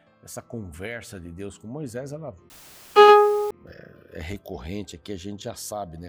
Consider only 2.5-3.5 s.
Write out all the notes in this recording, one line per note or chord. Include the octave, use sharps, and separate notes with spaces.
G#4